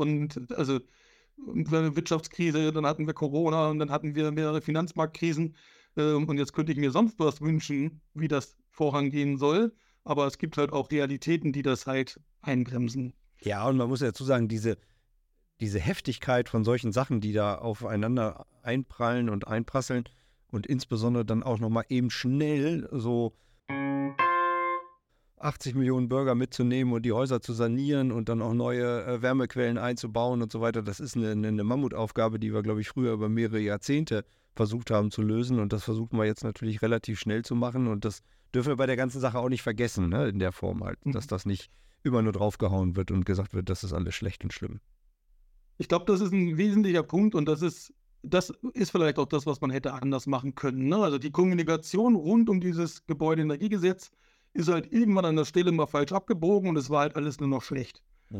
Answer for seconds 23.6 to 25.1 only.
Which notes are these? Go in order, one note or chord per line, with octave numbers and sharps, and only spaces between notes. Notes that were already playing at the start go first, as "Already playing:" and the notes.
C#3
F4 C5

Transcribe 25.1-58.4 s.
80 Millionen Bürger mitzunehmen und die Häuser zu sanieren und dann auch neue äh, Wärmequellen einzubauen und so weiter, das ist eine, eine Mammutaufgabe, die wir, glaube ich, früher über mehrere Jahrzehnte versucht haben zu lösen und das versuchen wir jetzt natürlich relativ schnell zu machen und das dürfen wir bei der ganzen Sache auch nicht vergessen, ne, in der Form halt, mhm. dass das nicht immer nur draufgehauen wird und gesagt wird, das ist alles schlecht und schlimm. Ich glaube, das ist ein wesentlicher Punkt und das ist, das ist vielleicht auch das, was man hätte anders machen können. Ne? Also die Kommunikation rund um dieses Gebäudeenergiegesetz ist halt irgendwann an der Stelle mal falsch abgebogen und es war halt alles nur noch schlecht.